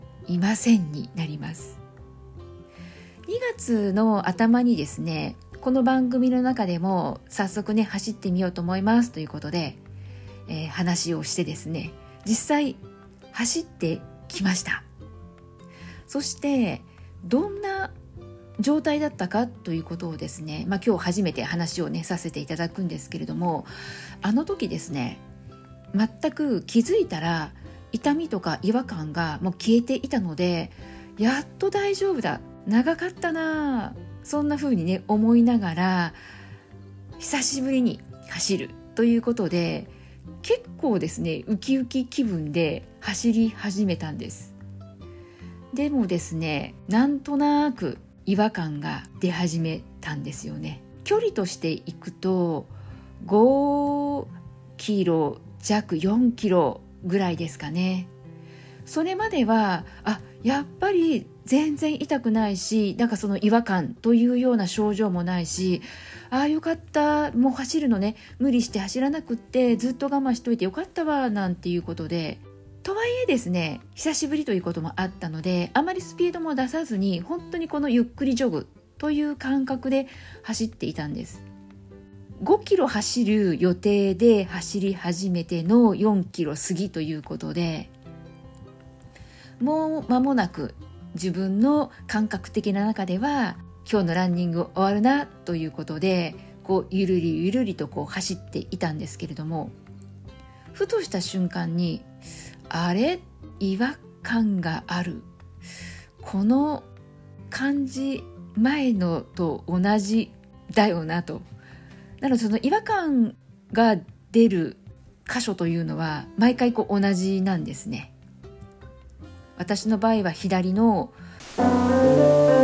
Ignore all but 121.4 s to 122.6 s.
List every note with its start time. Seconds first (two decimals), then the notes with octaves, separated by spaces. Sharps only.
121.58 F#2 B3
121.88 C4
122.04 D3
122.17 D4
122.48 C4